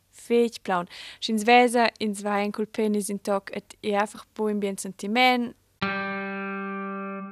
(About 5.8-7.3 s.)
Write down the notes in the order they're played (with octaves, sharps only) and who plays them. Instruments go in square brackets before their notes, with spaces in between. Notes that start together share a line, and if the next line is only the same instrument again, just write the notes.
[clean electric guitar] G3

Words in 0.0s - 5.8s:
Fetch plaun. Schins vesa ins vai col penis in toc et einfach po in bien sentiment